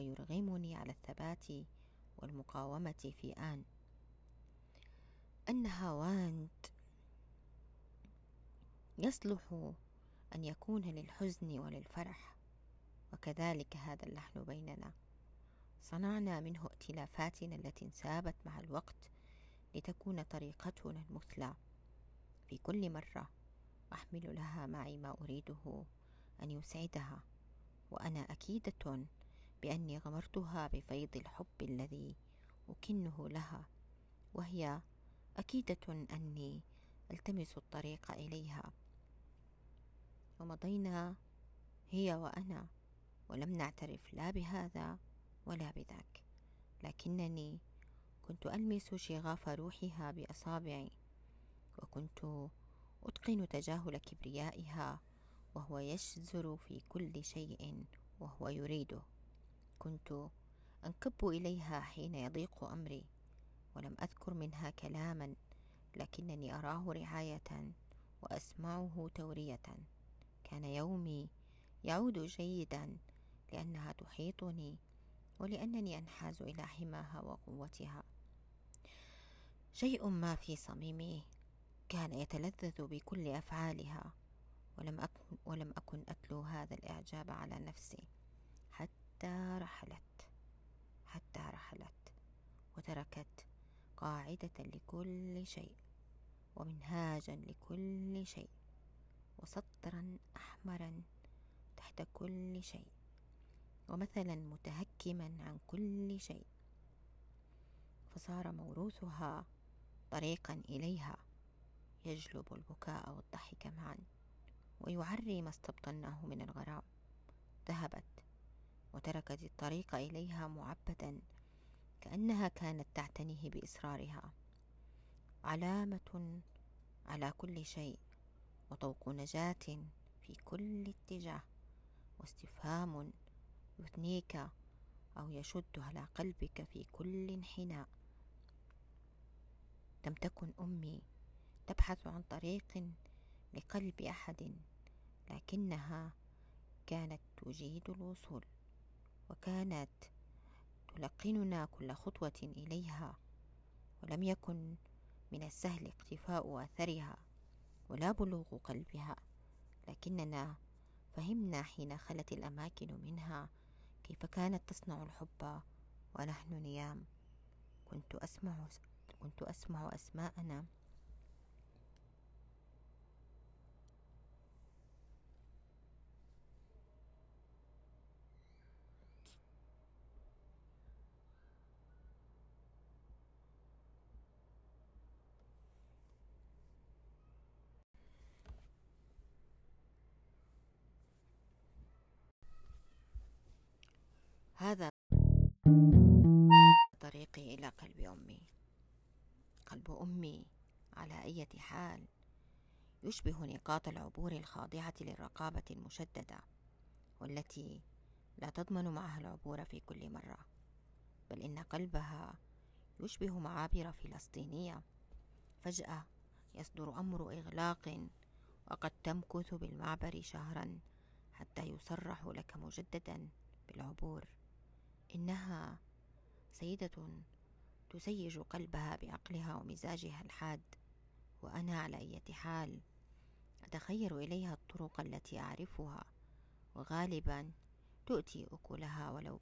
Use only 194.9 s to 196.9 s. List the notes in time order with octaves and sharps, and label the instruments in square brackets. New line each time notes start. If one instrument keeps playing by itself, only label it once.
[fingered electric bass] D#1
D#3 D4
E2 A#2 F#3
E3
[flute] A#5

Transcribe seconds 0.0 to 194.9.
يرغمني على الثبات والمقاومة في آن. النهاواند يصلح أن يكون للحزن وللفرح وكذلك هذا اللحن بيننا. صنعنا منه ائتلافاتنا التي انسابت مع الوقت لتكون طريقتنا المثلى. في كل مرة أحمل لها معي ما أريده أن يسعدها وأنا أكيدة بأني غمرتها بفيض الحب الذي أكنه لها وهي أكيدة أني ألتمس الطريق إليها. ومضينا هي وأنا ولم نعترف لا بهذا ولا بذاك لكنني كنت ألمس شغاف روحها بأصابعي. وكنت أتقن تجاهل كبريائها وهو يشزر في كل شيء وهو يريده. كنت أنكب إليها حين يضيق أمري ولم أذكر منها كلاما لكنني أراه رعاية وأسمعه تورية. كان يومي يعود جيدا لأنها تحيطني ولأنني أنحاز إلى حماها وقوتها. شيء ما في صميمي. كان يتلذذ بكل أفعالها ولم أكن, ولم أكن أتلو هذا الإعجاب على نفسي. حتى رحلت حتى رحلت وتركت قاعدة لكل شيء ومنهاجا لكل شيء وسطرا أحمرا تحت كل شيء ومثلا متهكما عن كل شيء. فصار موروثها طريقا إليها. يجلب البكاء والضحك معا ويعري ما استبطناه من الغرام. ذهبت وتركت الطريق إليها معبدا كأنها كانت تعتنيه بإصرارها. علامة على كل شيء وطوق نجاة في كل اتجاه. واستفهام يثنيك أو يشد على قلبك في كل انحناء. لم تكن أمي تبحث عن طريق لقلب أحد لكنها كانت تجيد الوصول وكانت تلقننا كل خطوة إليها ولم يكن من السهل اقتفاء أثرها ولا بلوغ قلبها لكننا فهمنا حين خلت الأماكن منها كيف كانت تصنع الحب ونحن نيام. كنت أسمع كنت أسمع أسماءنا. هذا